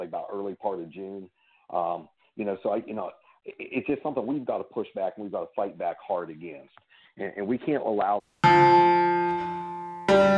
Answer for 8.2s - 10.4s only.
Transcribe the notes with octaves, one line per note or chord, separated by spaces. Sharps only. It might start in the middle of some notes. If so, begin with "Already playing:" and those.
F3
G3